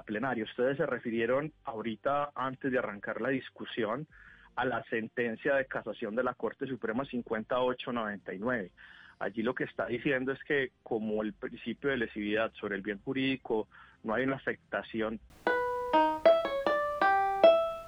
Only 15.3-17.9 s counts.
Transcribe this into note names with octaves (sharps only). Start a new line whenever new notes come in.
B4
D#4
E5
C#5
D5
G4
E5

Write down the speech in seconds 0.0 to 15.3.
plenaria. Ustedes se refirieron ahorita, antes de arrancar la discusión, a la sentencia de casación de la Corte Suprema 5899. Allí lo que está diciendo es que como el principio de lesividad sobre el bien jurídico no hay una afectación